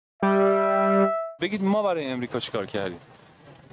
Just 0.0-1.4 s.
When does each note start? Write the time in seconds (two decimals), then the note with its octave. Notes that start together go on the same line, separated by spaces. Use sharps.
0.22 G3 E5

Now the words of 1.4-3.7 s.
بگید ما برای امریکا چی کار کردیم.